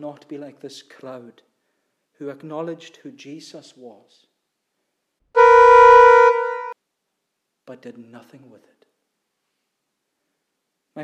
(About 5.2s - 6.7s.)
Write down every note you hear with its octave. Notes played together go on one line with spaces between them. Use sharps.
A#4 B4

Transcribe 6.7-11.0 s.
but did nothing with it. My